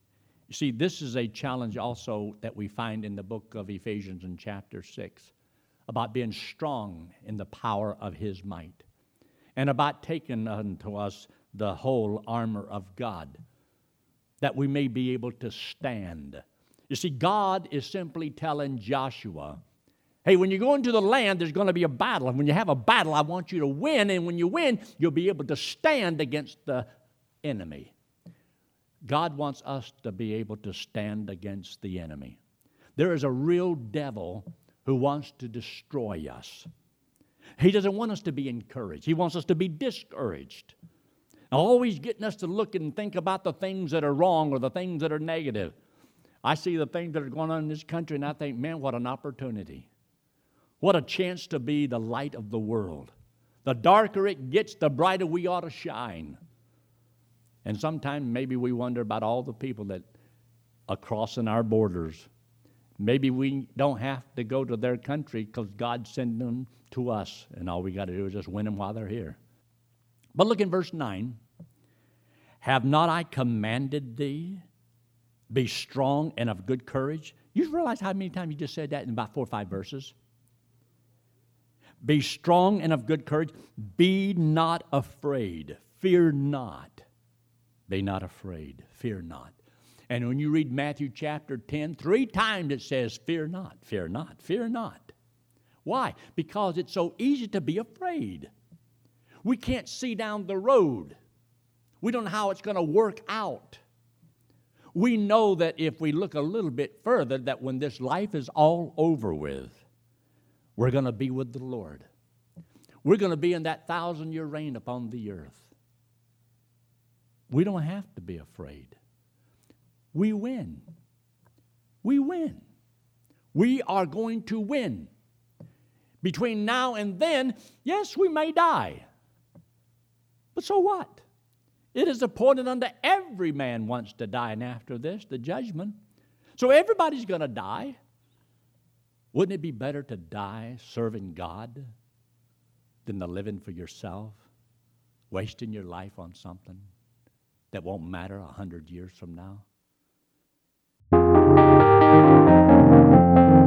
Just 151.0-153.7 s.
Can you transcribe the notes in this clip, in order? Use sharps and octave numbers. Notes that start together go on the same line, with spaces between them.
F2 F4 G#4
D#4 G4
C#3
D#4 G4
G#2 G4 A#4
D#4 G4
D#3
G4
C#4 F4
F2 C4 D#4
A#3 C#4
C3 D#3
A#3
F2 C4
C4
D#3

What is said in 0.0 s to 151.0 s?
You see, this is a challenge also that we find in the book of Ephesians in chapter 6 about being strong in the power of his might and about taking unto us the whole armor of God that we may be able to stand. You see, God is simply telling Joshua, hey, when you go into the land, there's going to be a battle. And when you have a battle, I want you to win. And when you win, you'll be able to stand against the enemy. God wants us to be able to stand against the enemy. There is a real devil who wants to destroy us. He doesn't want us to be encouraged, he wants us to be discouraged. Always getting us to look and think about the things that are wrong or the things that are negative. I see the things that are going on in this country and I think, man, what an opportunity. What a chance to be the light of the world. The darker it gets, the brighter we ought to shine. And sometimes maybe we wonder about all the people that are crossing our borders. Maybe we don't have to go to their country because God sent them to us, and all we got to do is just win them while they're here. But look in verse 9. Have not I commanded thee? Be strong and of good courage. You realize how many times you just said that in about four or five verses? Be strong and of good courage. Be not afraid. Fear not. Be not afraid. Fear not. And when you read Matthew chapter 10, three times it says, Fear not, fear not, fear not. Why? Because it's so easy to be afraid. We can't see down the road, we don't know how it's going to work out. We know that if we look a little bit further, that when this life is all over with, we're going to be with the Lord. We're going to be in that thousand year reign upon the earth. We don't have to be afraid. We win. We win. We are going to win. Between now and then, yes, we may die. But so what? It is appointed unto every man once to die, and after this, the judgment. So everybody's going to die. Wouldn't it be better to die serving God than to living for yourself, wasting your life on something that won't matter a hundred years from now?